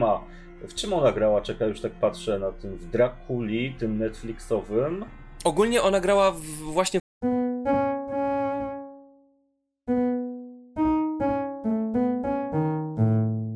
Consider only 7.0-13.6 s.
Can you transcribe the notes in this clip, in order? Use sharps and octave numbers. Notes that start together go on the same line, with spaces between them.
B3
C#4
C#4
B3
D#4
C#4
A3
B3
C#4
D#3
A2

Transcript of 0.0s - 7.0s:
ma. W czym ona grała? Czekaj, już tak patrzę na tym. W Drakuli, tym Netflixowym. Ogólnie ona grała w, właśnie